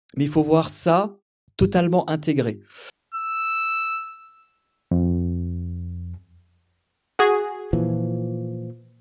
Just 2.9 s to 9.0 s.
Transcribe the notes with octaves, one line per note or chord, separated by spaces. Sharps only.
E6
F2
F#4 G#4
A#2 E3 F3